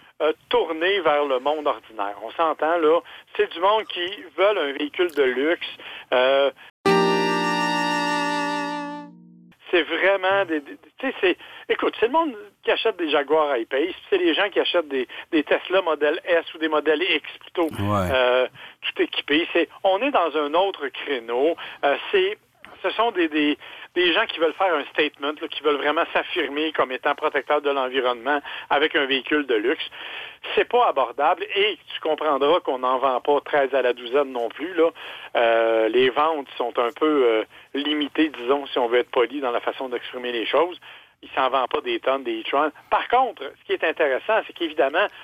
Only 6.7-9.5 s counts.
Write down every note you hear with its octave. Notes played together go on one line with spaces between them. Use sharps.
F3 A#3 D4 D#4 G4 A#5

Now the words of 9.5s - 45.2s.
c'est vraiment des, des- tu sais, c'est, écoute, c'est le monde qui achète des Jaguar I-Pace, c'est les gens qui achètent des, des Tesla modèle S ou des modèles X plutôt, Ouais. euh, tout équipés. C'est, on est dans un autre créneau. Euh, c'est ce sont des, des, des gens qui veulent faire un statement, là, qui veulent vraiment s'affirmer comme étant protecteurs de l'environnement avec un véhicule de luxe. C'est pas abordable et tu comprendras qu'on n'en vend pas 13 à la douzaine non plus. Là. Euh, les ventes sont un peu euh, limitées, disons, si on veut être poli dans la façon d'exprimer les choses il s'en vend pas des tonnes des e-tron. Par contre, ce qui est intéressant, c'est qu'évidemment,